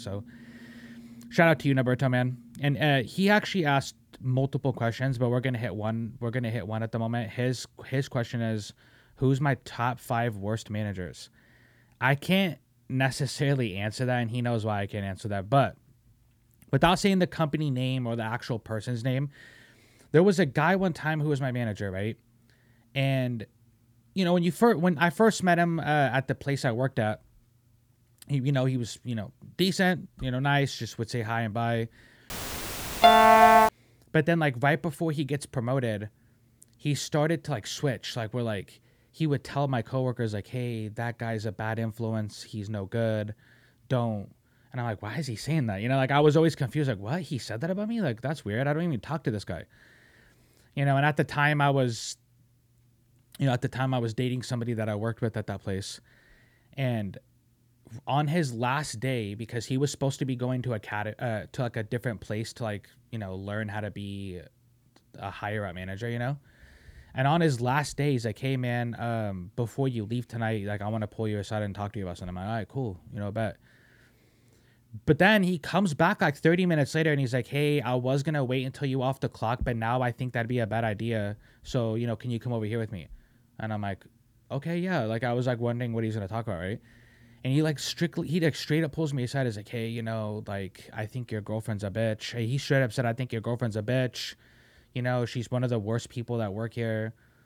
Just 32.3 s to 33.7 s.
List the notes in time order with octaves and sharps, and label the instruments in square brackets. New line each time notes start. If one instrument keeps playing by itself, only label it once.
[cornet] A3 [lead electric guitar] F5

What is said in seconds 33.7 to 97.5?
But then like right before he gets promoted, he started to like switch. Like we're like he would tell my coworkers like, "Hey, that guy's a bad influence. He's no good. Don't." And I'm like, "Why is he saying that?" You know, like I was always confused. Like, what? He said that about me? Like that's weird. I don't even talk to this guy. You know, and at the time I was, you know, at the time I was dating somebody that I worked with at that place, and on his last day because he was supposed to be going to a cat uh, to like a different place to like you know learn how to be a higher up manager you know? And on his last day he's like hey man um before you leave tonight like i want to pull you aside and talk to you about something. I'm like all right cool you know bet. But then he comes back like 30 minutes later and he's like hey i was gonna wait until you off the clock but now i think that'd be a bad idea. So you know can you come over here with me? And i'm like okay yeah. Like i was like wondering what he's gonna talk about right and he like strictly he like straight up pulls me aside. He's like, "Hey, you know, like I think your girlfriend's a bitch." Hey, he straight up said, "I think your girlfriend's a bitch." You know, she's one of the worst people that work here.